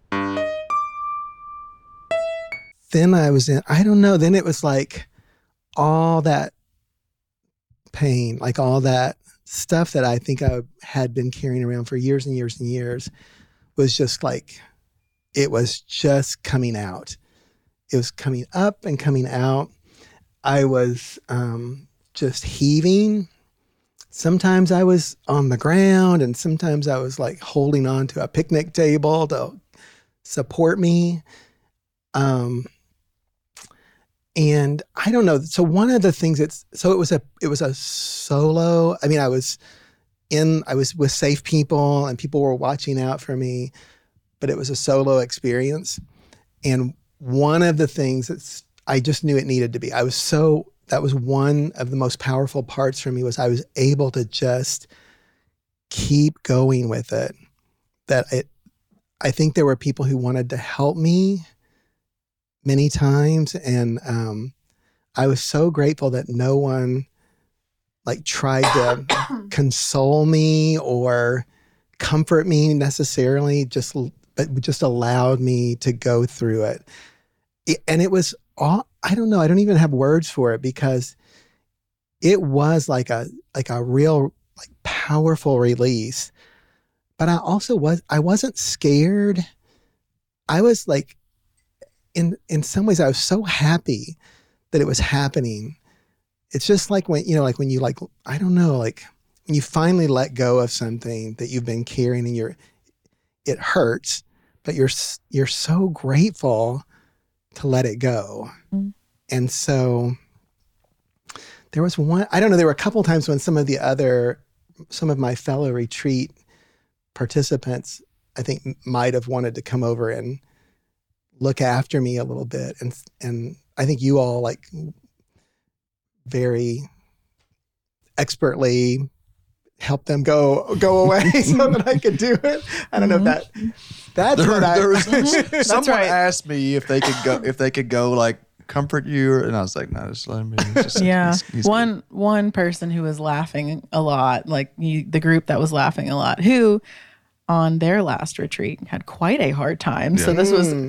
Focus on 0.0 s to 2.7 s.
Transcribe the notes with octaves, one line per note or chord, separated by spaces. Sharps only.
G2
D#5
D6
E5
C#7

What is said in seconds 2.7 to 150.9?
then I was in. I don't know. Then it was like all that pain, like all that stuff that I think I had been carrying around for years and years and years, was just like it was just coming out. It was coming up and coming out. I was um, just heaving. Sometimes I was on the ground, and sometimes I was like holding on to a picnic table to support me. Um, and I don't know. So one of the things it's so it was a it was a solo. I mean, I was in I was with safe people, and people were watching out for me, but it was a solo experience. And one of the things that's I just knew it needed to be. I was so that was one of the most powerful parts for me was I was able to just keep going with it. That it I think there were people who wanted to help me many times and um I was so grateful that no one like tried to console me or comfort me necessarily just but just allowed me to go through it it- and it was all I don't know. I don't even have words for it because it was like a like a real like powerful release. But I also was I wasn't scared. I was like in in some ways I was so happy that it was happening. It's just like when you know like when you like I don't know like when you finally let go of something that you've been carrying and you're it hurts, but you're you're so grateful to let it go. Mm. And so there was one, I don't know, there were a couple times when some of the other, some of my fellow retreat participants, I think might have wanted to come over and look after me a little bit. And, and I think you all like very expertly helped them go, go away so that I could do it. I don't know if that, that's There, what I, there was, someone right. asked me if they could go if they could go like comfort you, and I was like, no, just let me. Just- yeah he's- he's one one person who was laughing a lot like you, the group that was laughing a lot who on their last retreat had quite a hard time so this was hmm.